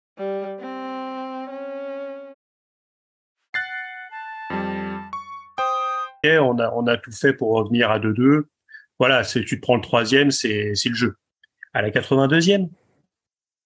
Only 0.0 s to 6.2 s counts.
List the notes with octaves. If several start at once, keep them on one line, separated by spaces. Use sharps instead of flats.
G3
C4
C#4
F#5 F#6 A6 C7
A5
F2 G3
C#6
C5 G5 D#6